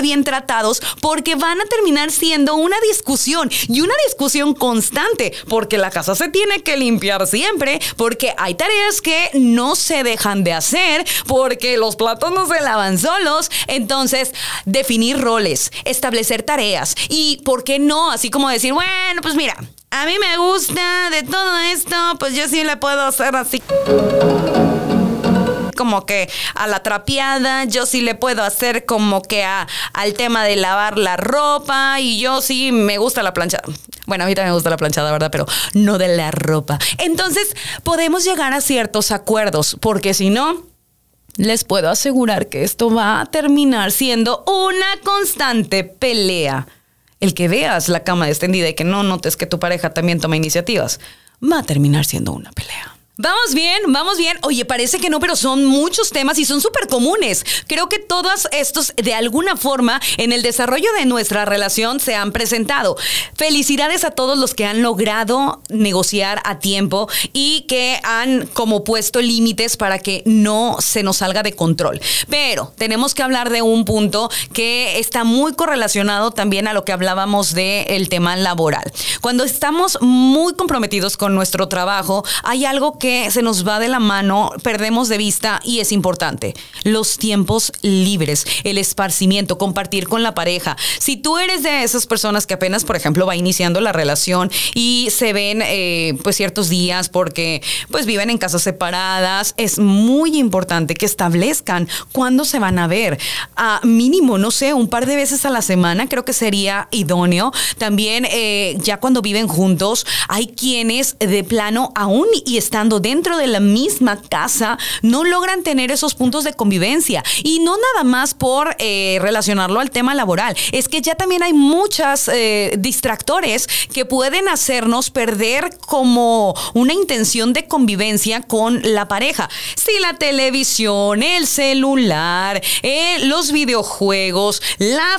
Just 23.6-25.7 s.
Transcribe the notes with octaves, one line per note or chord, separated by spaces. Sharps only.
C#5
C#2 B2 G#3 C#5
D#5
C#5
D#2 C#3 E3 A#3 A#4
G#4
E4
D#4
D#2 C#3 E3 A#3 F#4
B1 A#2 A#3
B1 A#2 A#3 A#4
B4
B4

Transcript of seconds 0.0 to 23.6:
bien tratados porque van a terminar siendo una discusión y una discusión constante porque la casa se tiene que limpiar siempre, porque que hay tareas que no se dejan de hacer porque los platos no se lavan solos. Entonces, definir roles, establecer tareas y, ¿por qué no? Así como decir, bueno, pues mira, a mí me gusta de todo esto, pues yo sí le puedo hacer así